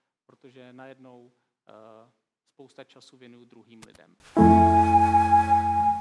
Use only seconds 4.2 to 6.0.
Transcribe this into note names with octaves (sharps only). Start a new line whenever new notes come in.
F2 A3 E4 G#5